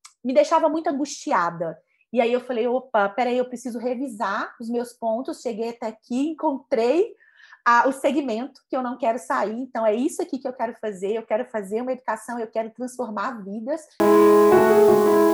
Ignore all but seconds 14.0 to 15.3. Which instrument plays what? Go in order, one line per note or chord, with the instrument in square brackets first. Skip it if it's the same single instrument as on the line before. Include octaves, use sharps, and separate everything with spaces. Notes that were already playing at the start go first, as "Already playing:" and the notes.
Already playing: [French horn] G#3 [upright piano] E4
[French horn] A3 [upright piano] F#4
[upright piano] G#4
[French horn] G#3 [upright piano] F#4
[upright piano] E4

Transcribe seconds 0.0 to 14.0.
me deixava muito angustiada. E aí eu falei, opa, peraí, eu preciso revisar os meus pontos. Cheguei até aqui, encontrei a, o segmento que eu não quero sair. Então, é isso aqui que eu quero fazer. Eu quero fazer uma educação, eu quero transformar vidas.